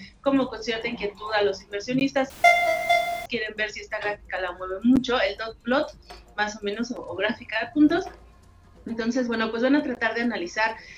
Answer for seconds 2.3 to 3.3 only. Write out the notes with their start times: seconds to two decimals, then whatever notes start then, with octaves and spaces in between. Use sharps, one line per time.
2.44 F5
2.66 E5
2.90 F5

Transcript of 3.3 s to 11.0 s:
Quieren ver si esta gráfica la mueve mucho, el dot plot más o menos o gráfica de puntos. Entonces, bueno, pues van a tratar de analizar